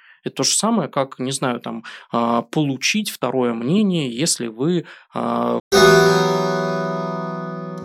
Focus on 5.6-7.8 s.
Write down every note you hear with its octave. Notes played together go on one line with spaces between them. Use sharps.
E3 F#3 B3 G4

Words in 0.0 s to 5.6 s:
Это то же самое, как, не знаю, там, а, получить второе мнение, если вы а,